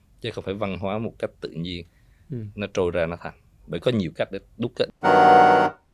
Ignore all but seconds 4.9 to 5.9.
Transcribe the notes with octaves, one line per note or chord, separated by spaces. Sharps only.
G2 D#3 F#3 B3 A#4 F#5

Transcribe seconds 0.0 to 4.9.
chứ không phải văn hóa một cách tự nhiên. Ừ. nó trôi ra nó thành. Bởi có nhiều cách để đúc kết